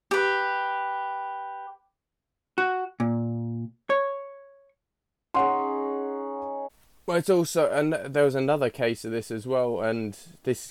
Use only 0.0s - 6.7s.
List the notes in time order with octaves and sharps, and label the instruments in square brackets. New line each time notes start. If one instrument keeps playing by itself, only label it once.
[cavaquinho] G4 B4
[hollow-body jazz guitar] F#4
A#2
C#5
[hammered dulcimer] C#4 D#4 G#4 [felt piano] F#5 C6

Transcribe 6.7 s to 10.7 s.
Well, it's also, and there was another case of this as well, and this is